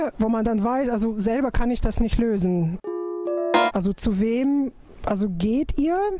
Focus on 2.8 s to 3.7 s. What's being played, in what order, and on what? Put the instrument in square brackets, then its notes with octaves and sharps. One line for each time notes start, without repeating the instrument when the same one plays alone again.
[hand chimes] F4 G#4
F4 D5
E5
[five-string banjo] A#3 F4 [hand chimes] F#5 B5 A#6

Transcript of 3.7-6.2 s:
Also zu wem, also geht ihr